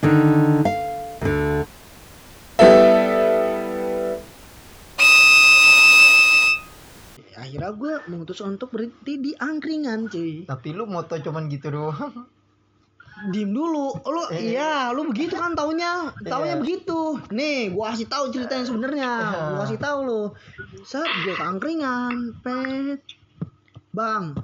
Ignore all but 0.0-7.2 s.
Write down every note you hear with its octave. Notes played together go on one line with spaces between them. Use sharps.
D3 D#3 D4
F5
D2 D3
G3 B3 E4 A4 E5
D#6 E7